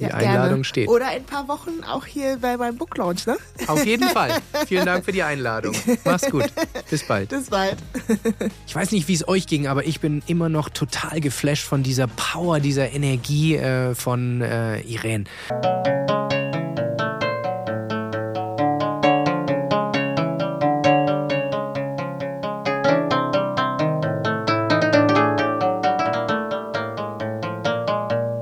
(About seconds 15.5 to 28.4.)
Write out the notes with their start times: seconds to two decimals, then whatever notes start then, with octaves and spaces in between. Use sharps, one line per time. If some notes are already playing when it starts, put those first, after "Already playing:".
Already playing: B2 A3
15.63 F#3
15.85 C#3
16.08 G#3
16.30 C#3 C#5
16.53 E3
16.77 A#2
16.99 A3
17.21 A#2 C5
17.44 F#3
17.67 A2
17.90 A3
18.13 A2
18.35 F#3
18.58 D3
18.80 G#3
19.03 D3 C#5
19.26 F3
19.48 C#3
19.71 G#3
19.94 C#3 C#5
20.17 E3
20.40 G3
20.61 D3
20.84 D3 C#5
21.07 G3
21.30 C#3 C#5
21.52 G#3
21.75 C#3
21.98 F3
22.20 C#3
22.43 G#3
22.65 C#3 G#4
22.84 E3 C#4 D4
23.11 C3 C4
23.33 G3
23.57 C3 C4
23.79 D#3
24.02 A2
24.25 A3
24.47 A2 E4
24.70 E3 D#4
24.82 D#4
24.93 A2 D4
25.09 G4
25.15 A3 G#4
25.38 A2 G4
25.61 F#3
25.83 G3 F#4
25.99 E4
26.06 A#2
26.13 A#3
26.28 A#2 A3
26.51 G3
26.74 A2 A#3
26.97 G#3
27.20 A2
27.43 F3
27.64 A#2 A#3
27.88 G#3
28.10 A#2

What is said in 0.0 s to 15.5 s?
Ja, Einladung gerne. steht. Oder in ein paar Wochen auch hier bei meinem Book Launch, ne? Auf jeden Fall. Vielen Dank für die Einladung. Mach's gut. Bis bald. Bis bald. Ich weiß nicht, wie es euch ging, aber ich bin immer noch total geflasht von dieser Power, dieser Energie äh, von äh, Irene.